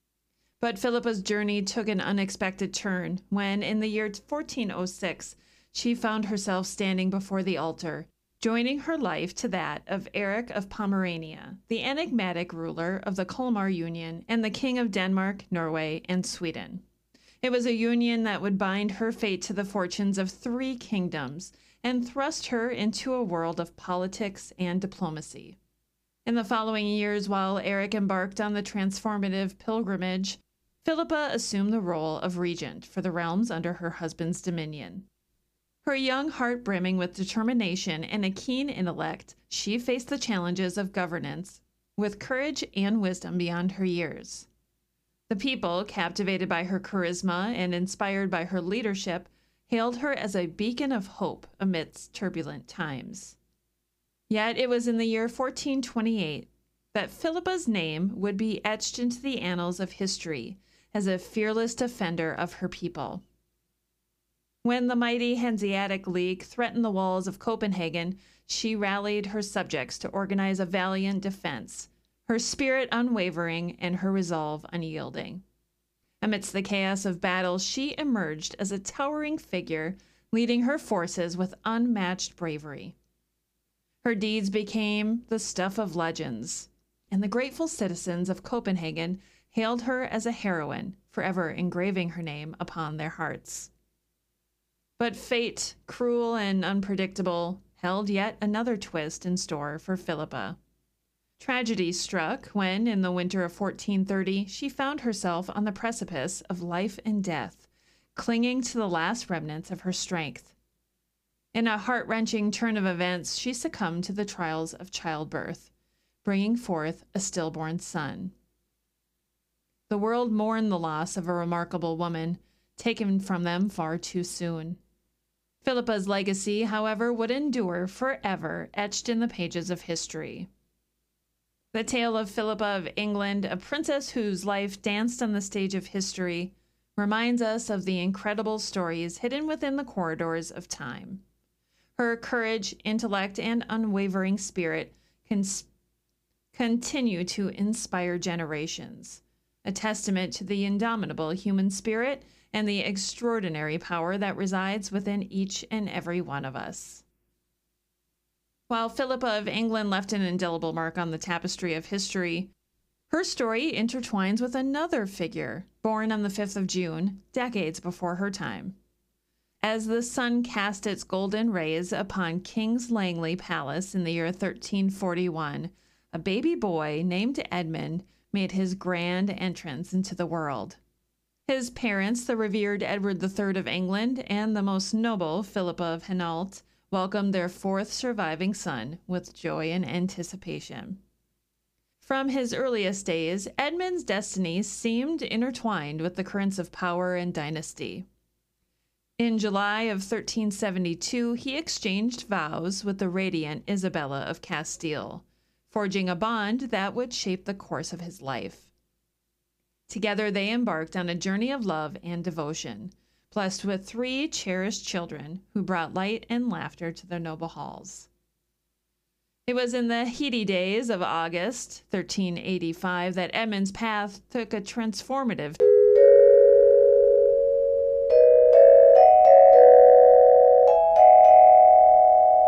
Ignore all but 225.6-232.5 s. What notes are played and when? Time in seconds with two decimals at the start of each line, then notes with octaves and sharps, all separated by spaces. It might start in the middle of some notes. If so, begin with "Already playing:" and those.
Already playing: G#4 B4
225.95 A#4 C#5
228.10 B4 D#5
228.53 C#5 E5
228.95 D#5 F#5
229.25 C#5 E5
229.53 B4 D#5
230.68 E5 G#5
230.96 D#5 F#5
231.24 D#5 F#5